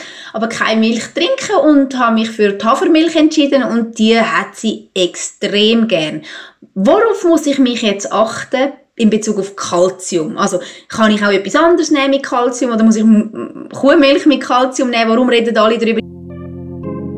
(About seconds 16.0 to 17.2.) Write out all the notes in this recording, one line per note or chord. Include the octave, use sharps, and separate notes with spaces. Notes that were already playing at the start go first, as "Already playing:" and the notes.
Already playing: F2 C3 F3
D5
F#2 C#3 E3 G#3 C5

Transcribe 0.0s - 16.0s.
aber keine Milch trinke und habe mich für die Hafermilch entschieden und die hat sie extrem gern. Worauf muss ich mich jetzt achten, in Bezug auf Kalzium. Also kann ich auch etwas anderes nehmen mit Kalzium oder muss ich Kuhmilch mit Kalzium nehmen? Warum reden alle darüber?